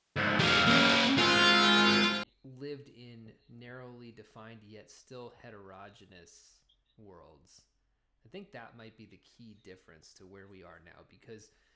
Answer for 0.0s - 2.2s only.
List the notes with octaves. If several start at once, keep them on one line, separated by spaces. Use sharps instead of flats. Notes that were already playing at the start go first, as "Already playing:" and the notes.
D2 G#2
E2 G#3 G4 F5
A#3 C#4
G#3 C4 F4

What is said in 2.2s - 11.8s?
lived in narrowly defined yet still heterogeneous worlds. I think that might be the key difference to where we are now because